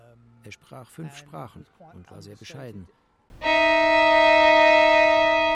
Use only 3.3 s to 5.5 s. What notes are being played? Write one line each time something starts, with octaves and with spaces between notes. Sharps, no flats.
D#4 E5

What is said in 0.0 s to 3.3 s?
Er sprach fünf Sprachen und war sehr bescheiden.